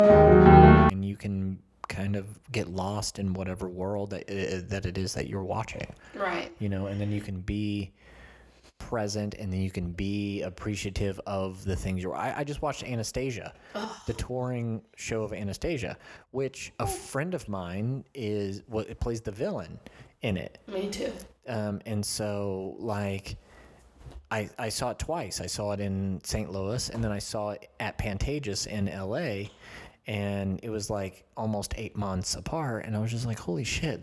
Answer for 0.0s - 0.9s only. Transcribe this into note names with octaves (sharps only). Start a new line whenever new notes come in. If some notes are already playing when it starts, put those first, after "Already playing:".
Already playing: G#3 D#5
D#2
F#3
D#2
A3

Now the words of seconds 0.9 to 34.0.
and you can kind of get lost in whatever world that uh, that it is that you're watching right. you know, and then you can be present and then you can be appreciative of the things you're. I, I just watched Anastasia, the touring show of Anastasia, which a friend of mine is what it plays the villain in it. Me too. Um, and so like I, I saw it twice. I saw it in St. Louis and then I saw it at Pantages in LA and it was like almost eight months apart and I was just like, holy shit,